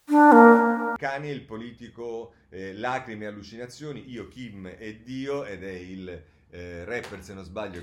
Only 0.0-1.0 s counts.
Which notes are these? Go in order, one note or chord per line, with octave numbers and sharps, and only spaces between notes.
D4
A#3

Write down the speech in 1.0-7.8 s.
Kanye il politico eh, lacrime e allucinazioni io Kim e Dio ed è il eh, rapper se non sbaglio